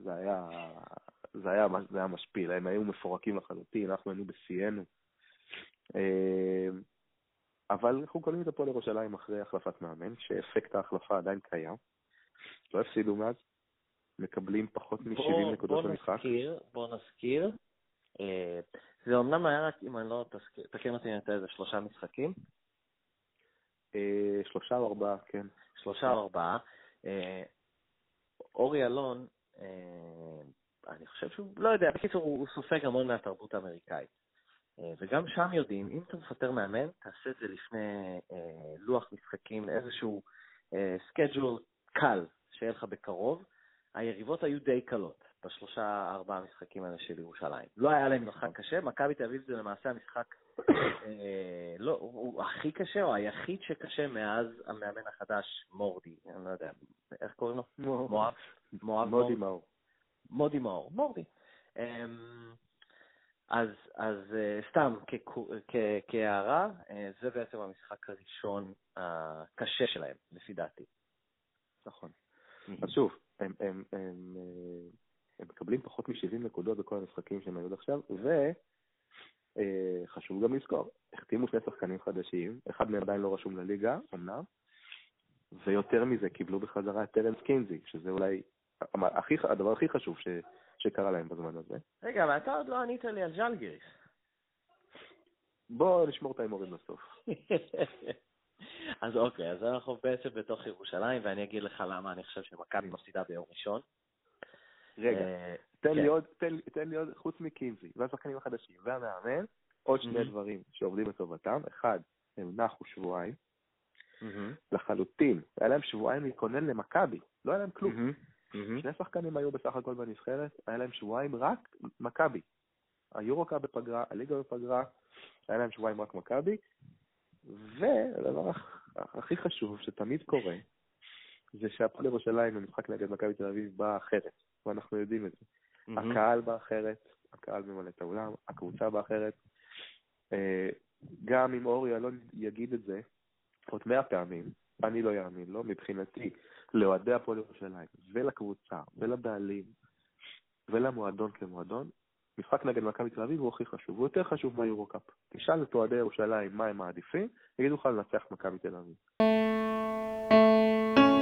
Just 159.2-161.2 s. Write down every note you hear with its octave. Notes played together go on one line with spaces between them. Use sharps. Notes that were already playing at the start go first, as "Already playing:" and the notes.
Already playing: A3
A3
C#4